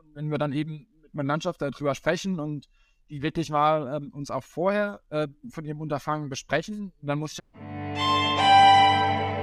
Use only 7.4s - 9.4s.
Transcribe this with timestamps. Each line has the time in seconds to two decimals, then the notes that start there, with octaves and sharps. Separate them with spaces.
7.56 G2 D3 A3
7.97 A5 C6
8.37 G5 B5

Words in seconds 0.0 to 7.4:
Und wenn wir dann eben mit meiner Landschaft darüber sprechen und die wirklich mal ähm, uns auch vorher äh, von ihrem Unterfangen besprechen, dann muss ich